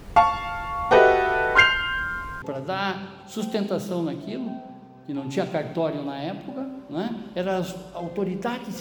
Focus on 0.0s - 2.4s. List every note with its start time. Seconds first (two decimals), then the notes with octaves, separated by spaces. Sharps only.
0.16 F5 A5 C#6
0.91 F#4 G4 A4 B4 D#5 E5
1.55 C6 F6 G6 C7 F7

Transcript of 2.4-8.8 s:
para dar sustentação naquilo, que não tinha cartório na época, né? eram as autoridades